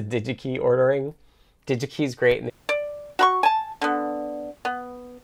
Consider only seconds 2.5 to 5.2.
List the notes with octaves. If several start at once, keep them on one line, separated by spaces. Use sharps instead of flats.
D5
F#4 B5 C#6
G#5 A5
D3 B3
B3